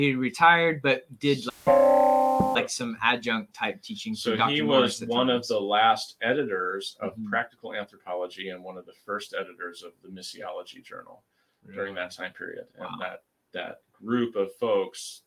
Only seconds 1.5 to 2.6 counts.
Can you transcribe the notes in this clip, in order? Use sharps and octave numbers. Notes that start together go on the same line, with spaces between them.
C4 D4 C#5 F5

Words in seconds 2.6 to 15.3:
like some adjunct type teaching. So he was one of the last editors of mm-hmm. Practical Anthropology and one of the first editors of the Missiology Journal really? during that time period. Wow. And that that group of folks